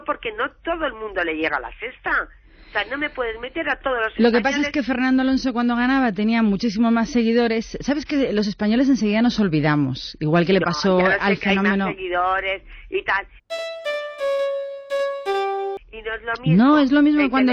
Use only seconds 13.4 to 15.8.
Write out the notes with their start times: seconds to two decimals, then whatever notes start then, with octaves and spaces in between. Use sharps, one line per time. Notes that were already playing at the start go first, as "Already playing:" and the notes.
13.51 E5
13.85 D5
14.20 C#5
14.91 C#5
15.26 G4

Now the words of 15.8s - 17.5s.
Y no es lo mismo. No, es lo mismo cuando